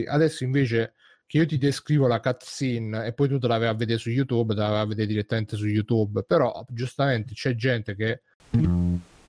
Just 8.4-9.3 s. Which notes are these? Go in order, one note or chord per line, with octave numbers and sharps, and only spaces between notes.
A#2
D#3
F2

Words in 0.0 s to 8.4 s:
adesso invece che io ti descrivo la cutscene e poi tu te la vai a vedere su YouTube, te la vai a vedere direttamente su YouTube, però giustamente c'è gente che